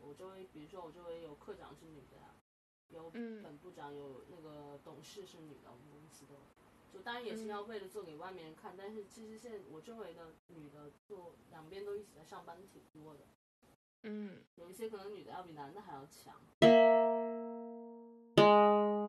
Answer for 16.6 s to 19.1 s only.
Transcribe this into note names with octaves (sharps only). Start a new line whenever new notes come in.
A#3 E5
G#3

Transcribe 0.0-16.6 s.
我周围，比如说我周围有课长是女的呀。有本部长，有那个董事是女的，我们公司的，就当然也是要为了做给外面人看，但是其实现在我周围的女的就两边都一起在上班挺多的，嗯，有一些可能女的要比男的还要强，